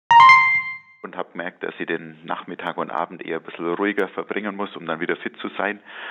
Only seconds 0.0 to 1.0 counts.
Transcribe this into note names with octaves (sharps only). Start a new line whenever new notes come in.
A#5
C6
C7